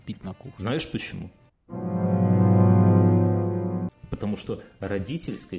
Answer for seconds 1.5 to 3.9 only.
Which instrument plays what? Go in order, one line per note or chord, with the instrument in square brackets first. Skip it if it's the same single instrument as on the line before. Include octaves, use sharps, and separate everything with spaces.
[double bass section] G#2 B2 F3 F#3 B3